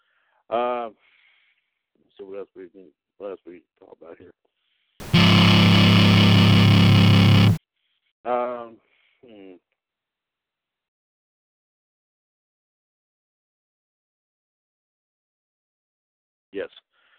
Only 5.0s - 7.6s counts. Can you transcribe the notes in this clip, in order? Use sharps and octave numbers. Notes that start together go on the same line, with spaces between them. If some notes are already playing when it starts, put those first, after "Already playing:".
G#2 F3